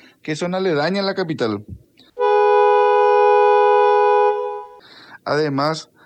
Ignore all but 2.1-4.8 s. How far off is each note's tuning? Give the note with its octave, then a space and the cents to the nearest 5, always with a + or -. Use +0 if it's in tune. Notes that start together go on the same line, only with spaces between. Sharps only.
G#4 +0 B4 +0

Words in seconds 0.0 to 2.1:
que son aledañas a la capital.